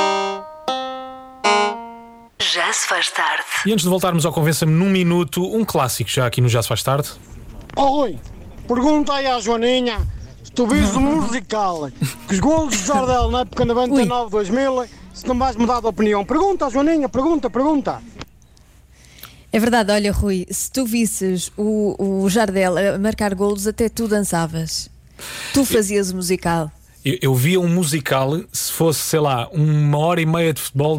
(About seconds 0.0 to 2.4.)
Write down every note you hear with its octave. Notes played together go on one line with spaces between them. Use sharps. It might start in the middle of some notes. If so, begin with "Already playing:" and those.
Already playing: G3 D#4
C4
G#3 A#3